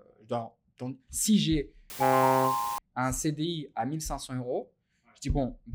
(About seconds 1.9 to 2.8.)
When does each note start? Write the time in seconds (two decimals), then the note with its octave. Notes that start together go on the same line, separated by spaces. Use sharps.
2.00 C3 G#5
2.13 C6
2.23 A#5
2.44 C6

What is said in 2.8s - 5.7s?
un CDI à 1500 euros, je dis, bon,